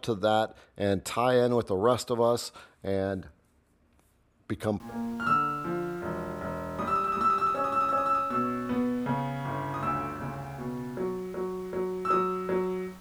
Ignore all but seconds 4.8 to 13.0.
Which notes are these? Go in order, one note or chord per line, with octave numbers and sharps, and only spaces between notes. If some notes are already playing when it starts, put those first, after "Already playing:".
Already playing: A#2
A#3
F6
D3 E6
F3
E1
E1
G3 D#6
E6
D#6
E6
D#6
G3 E6
D#6
E6
D#6
C#4 E6
D#6
E6
D#6
E6
C#4 D#6
E6
D#6
B2 E6
B3
C#3
G1
D#6
D2 E6
C#3
B2
F#3
F#3
F#3
E6
F#3 D#6
F#3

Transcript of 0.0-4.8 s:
to that and tie in with the rest of us and become